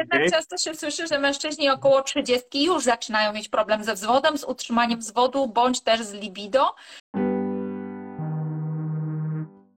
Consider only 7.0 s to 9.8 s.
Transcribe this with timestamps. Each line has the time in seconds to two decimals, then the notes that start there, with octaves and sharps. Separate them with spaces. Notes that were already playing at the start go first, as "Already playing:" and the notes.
7.14 G2 G3 B3
8.18 D#3